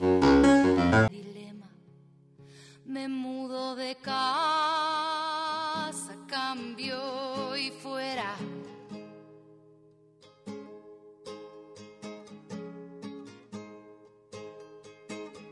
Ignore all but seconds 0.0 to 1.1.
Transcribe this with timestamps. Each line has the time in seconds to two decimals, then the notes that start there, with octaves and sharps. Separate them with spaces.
0.01 F#2
0.22 C#2
0.44 C#4
0.64 F#2
0.77 F2
0.92 A2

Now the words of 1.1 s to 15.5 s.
dilema. Me mudo de casa, cambio y fuera.